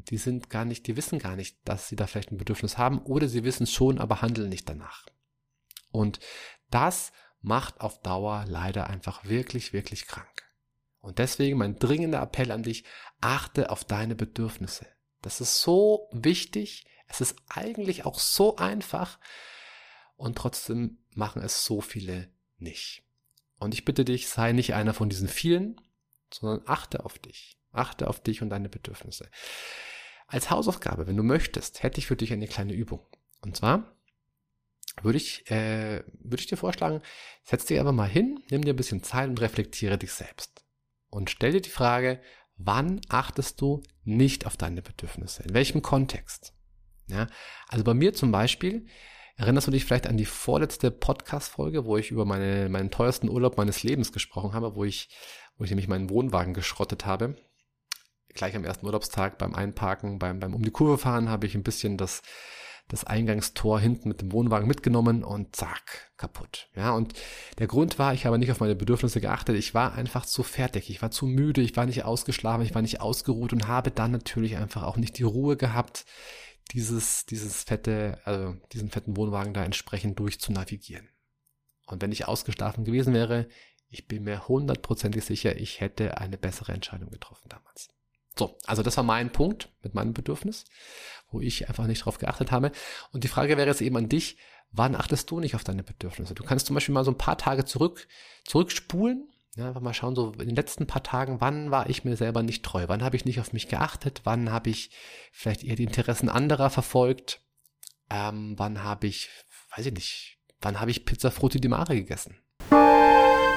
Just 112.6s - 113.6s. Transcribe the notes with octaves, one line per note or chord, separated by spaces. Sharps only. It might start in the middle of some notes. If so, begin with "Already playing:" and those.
D4 A#4 C5 G#5 A5 G6